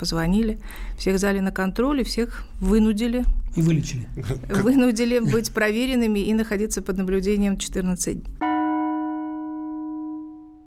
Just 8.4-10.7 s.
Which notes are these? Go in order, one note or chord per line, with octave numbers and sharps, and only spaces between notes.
D#4 F#5 B5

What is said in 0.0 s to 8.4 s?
позвонили, всех взяли на контроль и всех вынудили И вылечили. Вынудили быть проверенными и находиться под наблюдением 14 дней.